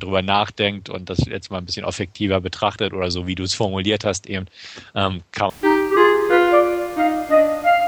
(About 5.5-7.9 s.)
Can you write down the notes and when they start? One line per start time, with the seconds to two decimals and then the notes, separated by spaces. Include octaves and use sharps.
5.63 D#4 G4
5.91 G4
5.96 F4 G#4
6.30 F4 B4
6.52 D5
6.97 D#4 F5
7.30 D4 D#5
7.64 F5